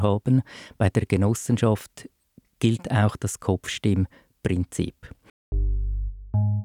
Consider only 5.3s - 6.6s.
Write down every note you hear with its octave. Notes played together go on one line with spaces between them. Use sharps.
G1
G#2